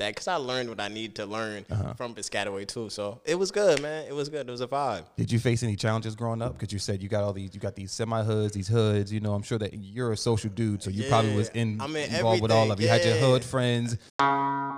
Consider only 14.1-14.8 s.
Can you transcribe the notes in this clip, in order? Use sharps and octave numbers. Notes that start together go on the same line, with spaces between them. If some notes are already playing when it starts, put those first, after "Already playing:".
C#3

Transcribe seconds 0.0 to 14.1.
that because I learned what I need to learn from Piscataway too. So it was good, man. It was good. It was a vibe. Did you face any challenges growing up? Because you said you got all these, you got these semi hoods, these hoods. You know, I'm sure that you're a social dude, so you probably was in I'm in involved with all of. You had your hood yeah. friends,